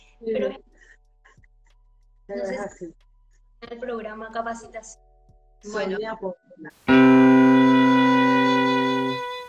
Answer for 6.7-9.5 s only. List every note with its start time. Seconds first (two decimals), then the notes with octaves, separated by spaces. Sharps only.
6.89 C3 B4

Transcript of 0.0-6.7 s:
Pero es el programa capacitación. Bueno,